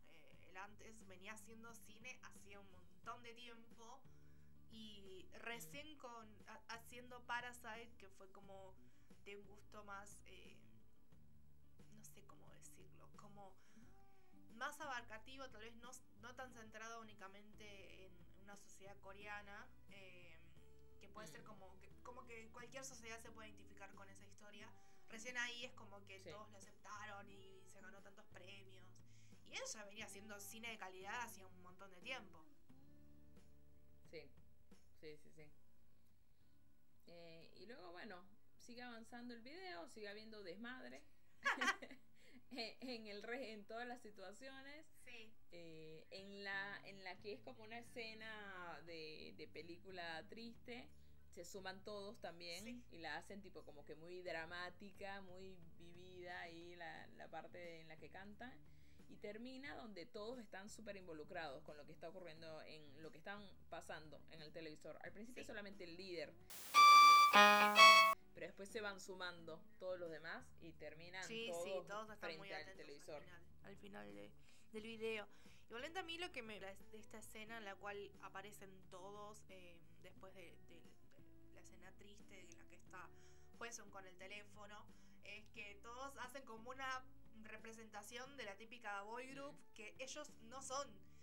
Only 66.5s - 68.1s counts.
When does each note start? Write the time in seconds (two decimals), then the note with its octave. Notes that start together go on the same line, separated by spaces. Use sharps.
66.74 D6
67.33 G#3
67.76 E5 C#6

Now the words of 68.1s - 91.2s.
pero después se van sumando todos los demás y terminan todos, frente al televisor. Al final, del video. Igualmente a mí lo que me de esta escena en la cual aparecen todos eh, después de, la escena triste en la que está Hueson con el teléfono, es que todos hacen como una representación de la típica boy group que ellos no son.